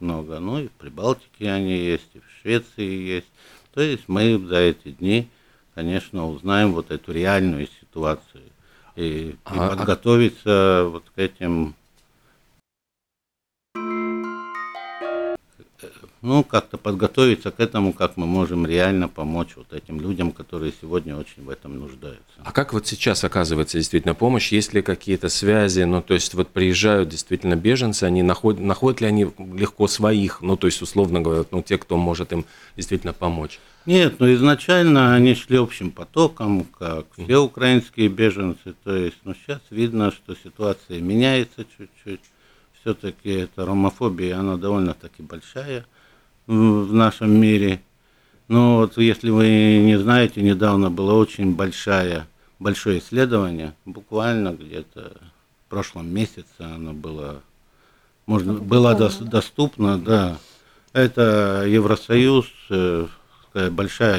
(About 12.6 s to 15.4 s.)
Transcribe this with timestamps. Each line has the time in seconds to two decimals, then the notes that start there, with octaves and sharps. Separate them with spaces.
13.75 A3 F4 C6 E6 D7
13.91 C7
14.24 C6 F6
14.55 D#6 A#6 C#7
14.75 F5 G5
15.01 F4 D5 D#5 C#6 F6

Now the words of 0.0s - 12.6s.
много, ну и в Прибалтике они есть, и в Швеции есть. То есть мы за эти дни, конечно, узнаем вот эту реальную ситуацию и, и а, а подготовиться вот к этим